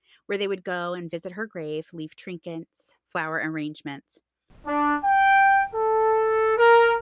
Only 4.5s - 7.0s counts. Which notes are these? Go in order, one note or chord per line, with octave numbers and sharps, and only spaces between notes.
D4
G5
A4
A#4